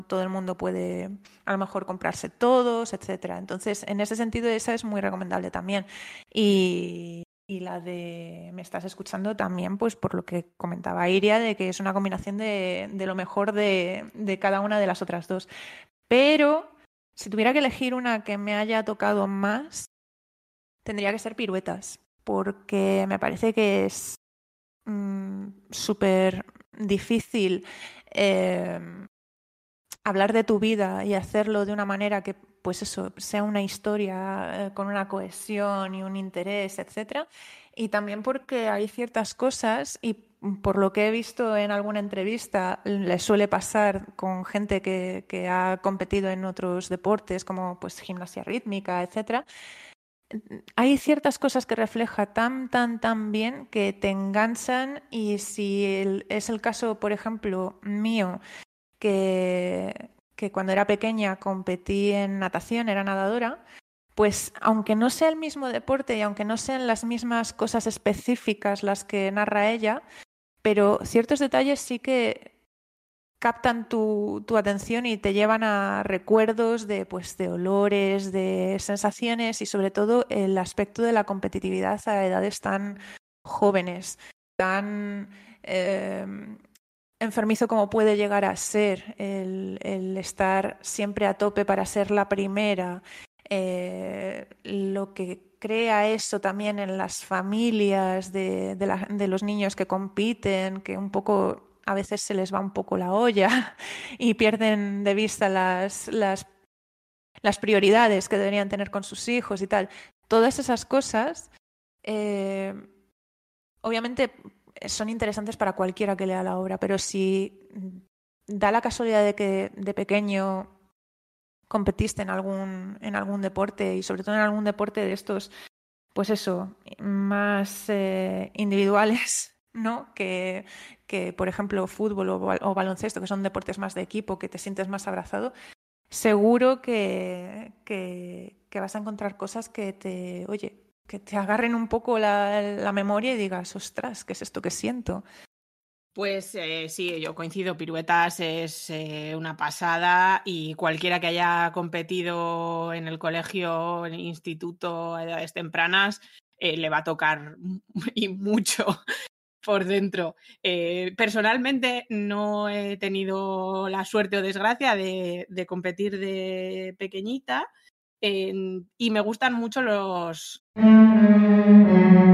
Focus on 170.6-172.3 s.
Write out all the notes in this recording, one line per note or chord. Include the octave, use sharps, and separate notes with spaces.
A3
G#3
F#3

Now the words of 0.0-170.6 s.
todo el mundo puede a lo mejor comprarse todos, etcétera. Entonces, en ese sentido, esa es muy recomendable también. Y, y la de Me estás escuchando también, pues por lo que comentaba Iria, de que es una combinación de, de lo mejor de, de cada una de las otras dos. Pero si tuviera que elegir una que me haya tocado más, tendría que ser piruetas, porque me parece que es mm, súper difícil eh, hablar de tu vida y hacerlo de una manera que, pues eso, sea una historia eh, con una cohesión y un interés, etcétera. Y también porque hay ciertas cosas y por lo que he visto en alguna entrevista, le suele pasar con gente que, ha competido en otros deportes como pues gimnasia rítmica, etcétera. Hay ciertas cosas que refleja tan, tan, tan bien que te enganchan y si es el caso, por ejemplo, mío, que, que cuando era pequeña competí en natación, era nadadora, pues aunque no sea el mismo deporte y aunque no sean las mismas cosas específicas las que narra ella, pero ciertos detalles sí que captan tu, tu atención y te llevan a recuerdos de, pues, de olores, de sensaciones y sobre todo el aspecto de la competitividad a edades tan jóvenes, tan eh, enfermizo como puede llegar a ser el, estar siempre a tope para ser la primera, eh, lo que crea eso también en las familias de, los niños que compiten, que un poco a veces se les va un poco la olla y pierden de vista las prioridades que deberían tener con sus hijos y tal. Todas esas cosas, eh, obviamente son interesantes para cualquiera que lea la obra, pero si da la casualidad de que de pequeño competiste en algún, en algún deporte y sobre todo en algún deporte de estos, pues eso, más eh, individuales, ¿no? Que, que, por ejemplo, fútbol o, bal- o baloncesto, que son deportes más de equipo, que te sientes más abrazado, seguro que, que, que vas a encontrar cosas que te, oye, que te agarren un poco la, la memoria y digas, ostras, ¿qué es esto que siento? Pues eh, sí, yo coincido, piruetas es eh, una pasada y cualquiera que haya competido en el colegio, en el instituto, a edades tempranas, eh, le va a tocar y mucho por dentro. Personalmente no he tenido la suerte o desgracia de, de competir de pequeñita y me gustan mucho los,